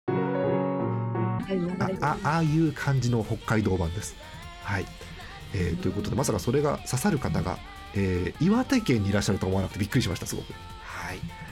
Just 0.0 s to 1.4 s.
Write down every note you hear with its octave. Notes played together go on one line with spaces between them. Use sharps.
C#3 F#3 F#4
A#4
B4
C#5
C#3 F#3 G#4
A#2 F#3
A#2 F#3 F#4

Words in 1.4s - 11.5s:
ああああいう感じの北海道版です。はい、えーということでまさかそれが刺さる方が、えー岩手県にいらっしゃると思わなくてびっくりしましたすごく。はい。